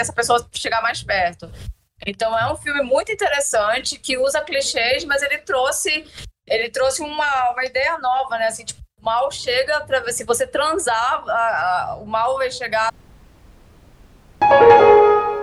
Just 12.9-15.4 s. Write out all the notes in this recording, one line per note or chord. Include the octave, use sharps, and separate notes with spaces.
G#5
C#5
A#4
G#5
G#4